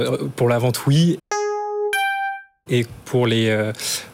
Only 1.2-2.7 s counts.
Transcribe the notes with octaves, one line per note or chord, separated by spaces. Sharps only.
G#4
G5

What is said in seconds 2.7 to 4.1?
Et pour les